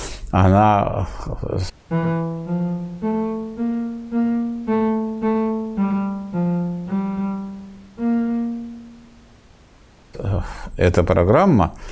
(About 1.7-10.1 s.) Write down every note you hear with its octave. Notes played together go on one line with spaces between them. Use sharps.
E3
F3
A3
A#3
A#3
A3
A3
G3
F3
G3
A#3